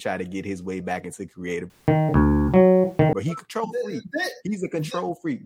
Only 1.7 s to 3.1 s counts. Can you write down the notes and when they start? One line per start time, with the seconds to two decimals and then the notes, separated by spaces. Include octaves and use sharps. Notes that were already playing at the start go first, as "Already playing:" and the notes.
1.88 D#3
2.14 D2
2.54 F#3
2.99 D#3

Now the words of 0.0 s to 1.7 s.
try to get his way back into creative.